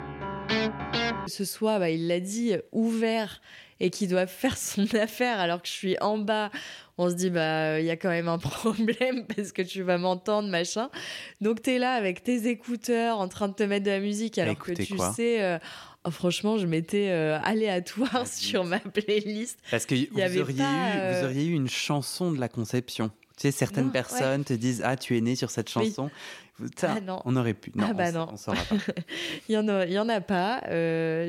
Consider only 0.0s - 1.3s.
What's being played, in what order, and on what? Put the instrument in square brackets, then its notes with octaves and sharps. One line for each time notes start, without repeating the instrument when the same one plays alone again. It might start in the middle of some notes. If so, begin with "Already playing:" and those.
Already playing: [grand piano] D2 C#3
G3
[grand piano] C#3 [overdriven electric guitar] A3
[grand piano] D2
[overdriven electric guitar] A#3
[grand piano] G3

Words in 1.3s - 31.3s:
ce soit, bah, il l'a dit, ouvert et qu'il doit faire son affaire alors que je suis en bas. On se dit, bah, il y a quand même un problème parce que tu vas m'entendre, machin. Donc, t'es là avec tes écouteurs en train de te mettre de la musique alors que tu sais. euh, oh, franchement, je mettais euh, aléatoire Vas-y. sur ma playlist. Parce que vous, avait auriez pas, eu, vous auriez eu une chanson de la conception. Tu sais, certaines Non, personnes te disent Ah, tu es né sur cette Oui. chanson. Ça, Ah non. On aurait pu. Non, Ah bah on, non. on saura pas. Il y en a, il y en a pas. Euh,